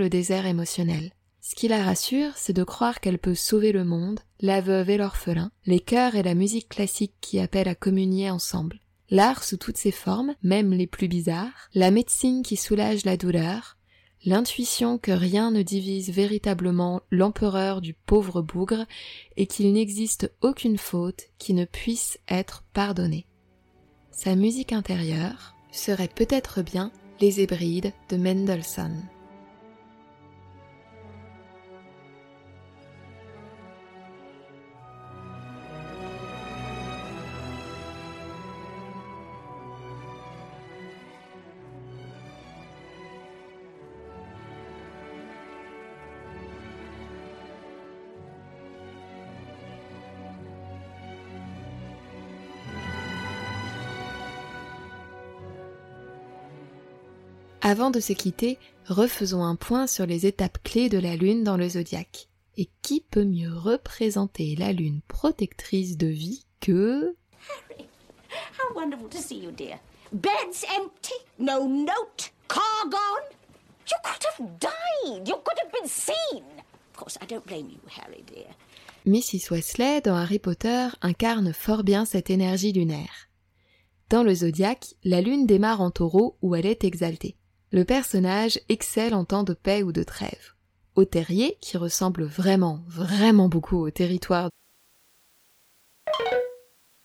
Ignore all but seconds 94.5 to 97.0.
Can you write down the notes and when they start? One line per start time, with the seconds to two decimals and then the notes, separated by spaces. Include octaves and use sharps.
96.07 D#5
96.14 C6
96.20 A#4
96.26 F#5
96.32 B4